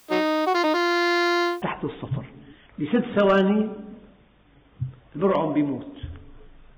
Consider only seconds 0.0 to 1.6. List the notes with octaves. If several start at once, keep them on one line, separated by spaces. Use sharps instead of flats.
F#3 D#4
F#4
F4
D#4
F4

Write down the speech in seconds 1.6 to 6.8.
تحت الصفر. بست ثواني البرعم بيموت